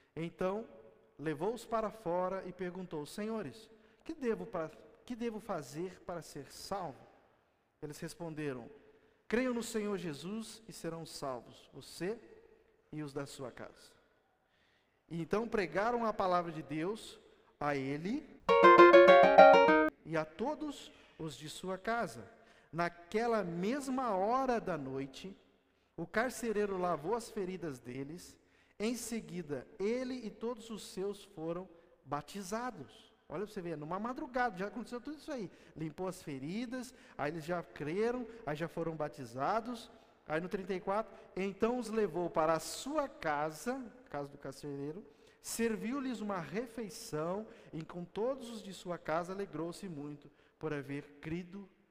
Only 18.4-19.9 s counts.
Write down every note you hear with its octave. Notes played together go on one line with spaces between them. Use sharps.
A#4 C#5
F4 C5
F4 C5
F4 C#5
G4 C#5 F5
C#4 D#5 G5
C#4 D#5 G5
A#4
D#4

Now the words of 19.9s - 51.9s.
e a todos os de sua casa. Naquela mesma hora da noite, o carcereiro lavou as feridas deles, em seguida, ele e todos os seus foram batizados. Olha para você ver, numa madrugada já aconteceu tudo isso aí. Limpou as feridas, aí eles já creram, aí já foram batizados. Aí no 34, então os levou para a sua casa, casa do carcereiro, serviu-lhes uma refeição, e com todos os de sua casa alegrou-se muito por haver crido